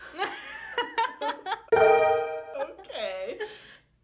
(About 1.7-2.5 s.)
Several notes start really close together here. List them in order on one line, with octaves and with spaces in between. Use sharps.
A#4 G5 D#5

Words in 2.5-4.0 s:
okay.